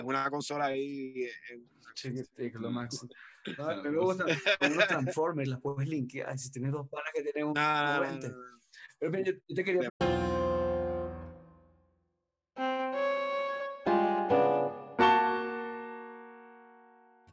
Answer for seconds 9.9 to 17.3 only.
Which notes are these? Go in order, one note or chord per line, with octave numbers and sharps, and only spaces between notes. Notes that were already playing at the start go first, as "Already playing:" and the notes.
B1 E2 C4 F4 C5
C4
C#5
G3 G#3 F4 G4
C#3 B3 D4
A#3 F#4 A5 C#6 G7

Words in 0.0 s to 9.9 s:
una consola ahí. Sí, es lo máximo. No, me gusta los Transformers, las puedes linkear. Si tienes dos panas que tienen un. Ah, Pero yo, yo, te quería